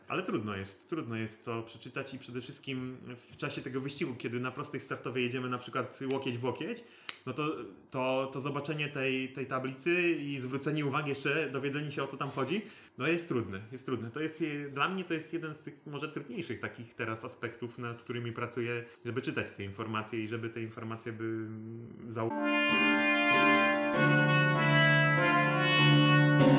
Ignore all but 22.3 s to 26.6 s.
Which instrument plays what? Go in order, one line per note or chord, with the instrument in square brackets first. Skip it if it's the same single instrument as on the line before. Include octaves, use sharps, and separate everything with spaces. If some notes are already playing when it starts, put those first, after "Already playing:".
Already playing: [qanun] A3 D4 G4
[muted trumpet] F4
[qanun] A3 D4 G4
A3 D4 G4
[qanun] D3 F3 A3 [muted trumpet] F#4
[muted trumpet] F#4
[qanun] D3 F3 A3 [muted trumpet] E4
[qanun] D3 F3 A3 [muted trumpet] F4
[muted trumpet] F#4
[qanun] D3 F3 A3
C#3 F#3 A3 C4